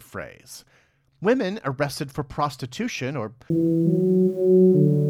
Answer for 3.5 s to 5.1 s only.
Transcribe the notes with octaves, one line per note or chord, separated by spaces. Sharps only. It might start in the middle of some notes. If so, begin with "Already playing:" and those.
Already playing: E3
F#3
F#3
D3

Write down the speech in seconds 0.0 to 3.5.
phrase. Women arrested for prostitution, or